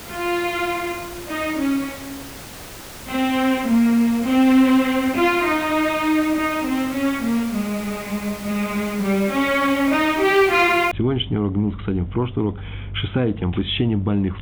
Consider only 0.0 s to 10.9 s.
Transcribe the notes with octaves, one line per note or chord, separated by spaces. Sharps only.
F4
D#4
C#4
C4
A#3
C4
F4
D#4
D#4
C4
C#4
A#3
G#3
G#3
G3
C#4
D#4
G4
F4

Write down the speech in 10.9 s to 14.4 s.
Сегодняшний урок, ну, кстати, в прошлый урок. Шестая тема, посещение больных.